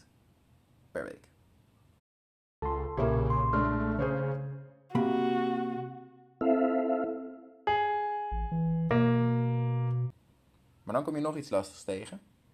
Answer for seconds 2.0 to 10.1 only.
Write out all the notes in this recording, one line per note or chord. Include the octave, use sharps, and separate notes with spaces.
C#2 A4 A5 C6
B1 A#2 C#3 A#3 C#4 E4 G4
C6
G#3 A3 D4 F6
C#3 G#4 C5 C#5
C3 A#3 F#4 B5
C4 E4 A4 E5 F5
G#4
A1
E3
B2 A#3